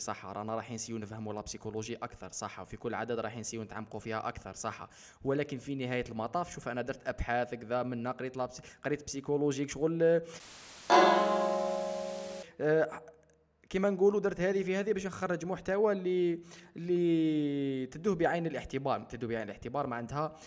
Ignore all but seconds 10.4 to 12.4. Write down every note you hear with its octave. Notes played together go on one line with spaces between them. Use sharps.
F#3 G#3 D4 E4 F4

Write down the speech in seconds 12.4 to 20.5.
أه كما نقولوا درت هذه في هذه باش نخرج محتوى اللي اللي تدوه بعين الاعتبار تدوه بعين الاعتبار معناتها